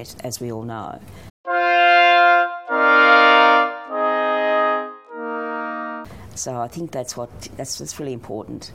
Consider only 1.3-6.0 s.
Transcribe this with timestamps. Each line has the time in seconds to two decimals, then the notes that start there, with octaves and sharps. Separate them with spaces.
1.48 F4 C5 F5
2.68 C4 D#4 A#4 D5 F5
3.89 C4 D#4 G#4 D#5
5.09 A#3 D#4 A#4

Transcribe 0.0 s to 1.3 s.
as we all know.